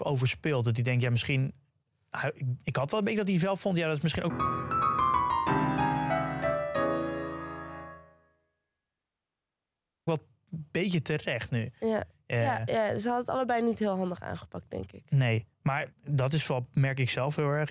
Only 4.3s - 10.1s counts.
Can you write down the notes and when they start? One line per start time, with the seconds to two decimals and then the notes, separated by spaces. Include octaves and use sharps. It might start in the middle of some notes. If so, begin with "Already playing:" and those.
Already playing: F#1 E2 B2
4.40 C#6 D#6
4.71 E6
4.82 C#6 D#6
4.99 C6 D6
5.14 B5 C#6
5.30 A#5 C6
5.47 C#2 C3 D#3 G3 A5 B5
5.78 G#5 A#5
6.10 E5 F#5
6.42 D5 E5
6.75 E2 C#3 E3 C#5 D#5